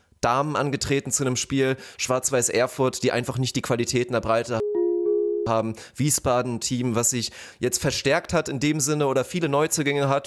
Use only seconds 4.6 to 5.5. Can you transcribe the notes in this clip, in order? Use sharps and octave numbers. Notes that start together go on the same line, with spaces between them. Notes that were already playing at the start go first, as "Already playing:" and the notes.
Already playing: G#4
F4
G#4